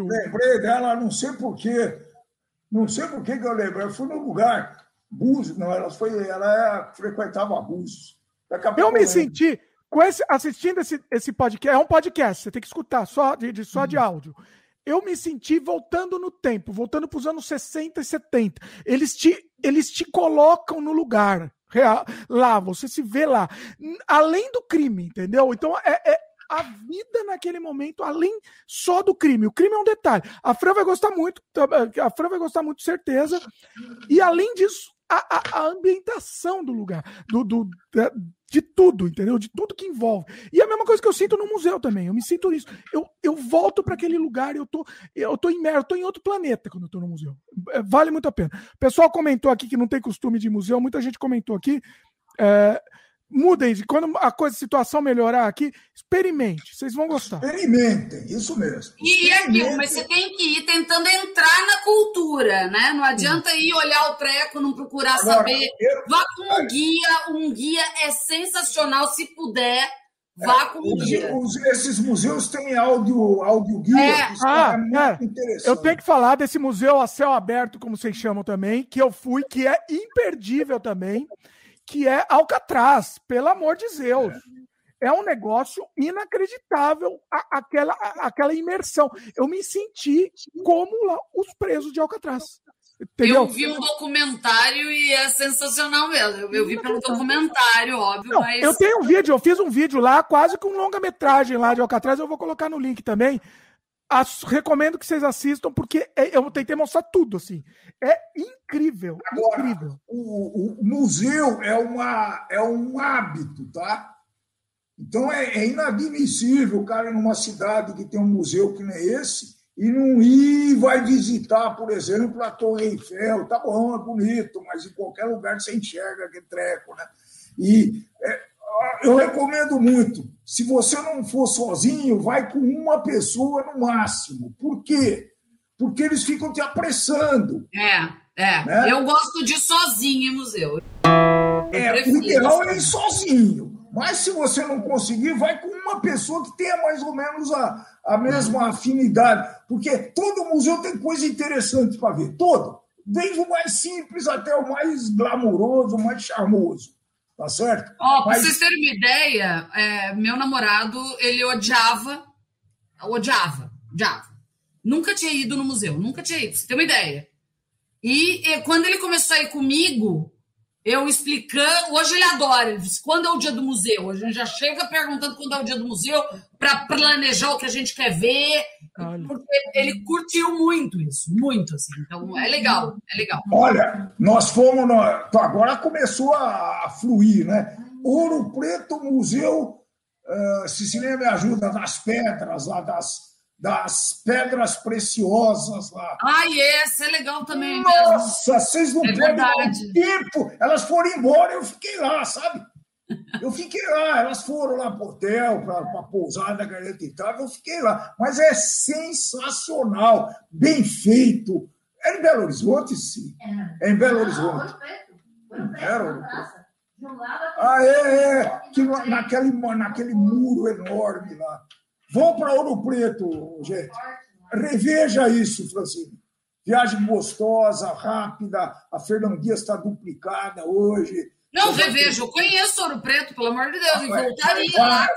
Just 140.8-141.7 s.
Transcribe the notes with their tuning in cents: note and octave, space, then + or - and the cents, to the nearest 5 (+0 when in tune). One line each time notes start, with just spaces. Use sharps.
E3 +0 F4 +15